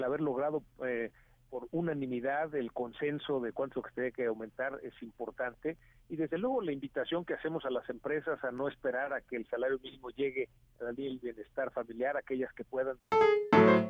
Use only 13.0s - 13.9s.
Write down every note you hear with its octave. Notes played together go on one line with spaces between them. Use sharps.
A4
G#4
A2 F#3 A4
C5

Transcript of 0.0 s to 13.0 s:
haber logrado eh, por unanimidad el consenso de cuánto que tiene que aumentar es importante y desde luego la invitación que hacemos a las empresas a no esperar a que el salario mínimo llegue a la línea del bienestar familiar, aquellas que puedan